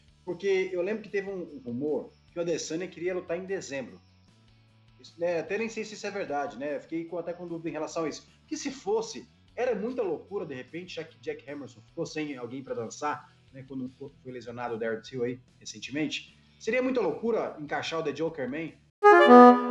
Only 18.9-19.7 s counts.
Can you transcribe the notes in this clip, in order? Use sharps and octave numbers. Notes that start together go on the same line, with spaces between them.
G#4
F4
D5
B3